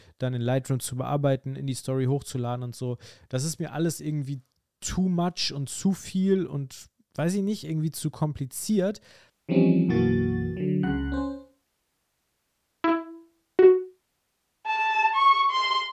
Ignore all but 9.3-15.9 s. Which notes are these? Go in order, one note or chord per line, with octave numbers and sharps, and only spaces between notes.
E3 F3 G3 C4 C#4 D#4
B1 F#2 E3 A#3 F#4 A6
D3 F#3
C#2 C#3 F#5 F#6
C#4 C5
E4
F#4
A5
C#6
C6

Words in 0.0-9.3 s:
dann in Lightroom zu bearbeiten, in die Story hochzuladen und so, das ist mir alles irgendwie too much und zu viel und weiß ich nicht, irgendwie zu kompliziert.